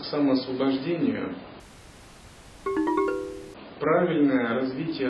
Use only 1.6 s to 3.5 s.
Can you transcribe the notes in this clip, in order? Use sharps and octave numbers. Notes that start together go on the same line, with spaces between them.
G4
D#4
F4
G4
B4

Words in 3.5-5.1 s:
правильное развитие